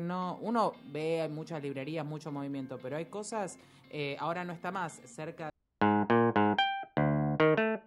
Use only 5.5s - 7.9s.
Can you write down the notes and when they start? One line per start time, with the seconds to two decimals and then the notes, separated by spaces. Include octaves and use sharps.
5.81 G#2
6.10 A#2
6.36 G#2
6.58 G5
6.97 D2
7.40 D#3
7.57 A3